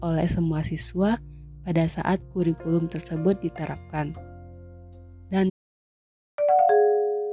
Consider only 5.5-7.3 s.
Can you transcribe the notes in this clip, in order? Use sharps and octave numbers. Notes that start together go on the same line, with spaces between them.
D5
F#5
F5
G#4